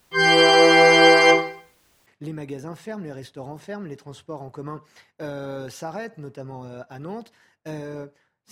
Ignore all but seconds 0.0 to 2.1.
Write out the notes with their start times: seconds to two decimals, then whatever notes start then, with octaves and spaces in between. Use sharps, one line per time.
0.14 E3 G4 C6 G6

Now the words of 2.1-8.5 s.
Les magasins ferment, les restaurants ferment, les transports en commun s'arrêtent, notamment à Nantes. Euh,